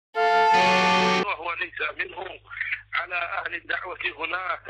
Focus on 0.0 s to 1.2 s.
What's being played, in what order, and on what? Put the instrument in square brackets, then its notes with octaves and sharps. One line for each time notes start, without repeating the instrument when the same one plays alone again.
[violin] A4 [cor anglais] F5
[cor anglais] F#3 [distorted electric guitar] B3 G4